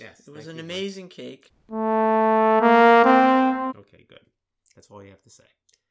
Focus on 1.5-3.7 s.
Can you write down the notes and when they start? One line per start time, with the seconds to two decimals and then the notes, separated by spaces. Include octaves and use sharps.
1.72 A3
2.61 A#3
3.05 C4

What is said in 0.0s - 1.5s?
Yes, it was an amazing cake.